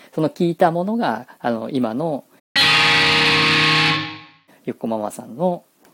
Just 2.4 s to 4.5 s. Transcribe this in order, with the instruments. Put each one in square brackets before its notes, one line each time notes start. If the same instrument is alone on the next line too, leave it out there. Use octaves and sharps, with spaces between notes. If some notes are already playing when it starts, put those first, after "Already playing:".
[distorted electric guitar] D#3 C#4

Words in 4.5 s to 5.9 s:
ゆっこママさんの、